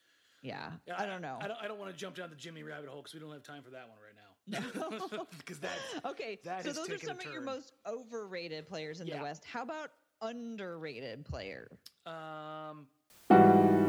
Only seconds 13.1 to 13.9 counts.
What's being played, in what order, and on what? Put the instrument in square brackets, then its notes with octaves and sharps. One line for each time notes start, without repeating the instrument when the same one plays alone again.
[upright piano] G#2 E3 G3 [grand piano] F#4